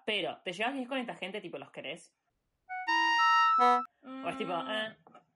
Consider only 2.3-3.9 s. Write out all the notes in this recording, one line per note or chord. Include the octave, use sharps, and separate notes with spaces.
F#5
E4 A#5
E6
B3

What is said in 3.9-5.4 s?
O es tipo, Mm, eh.